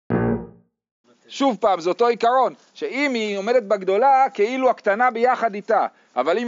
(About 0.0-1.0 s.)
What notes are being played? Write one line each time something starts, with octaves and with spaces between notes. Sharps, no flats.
A#1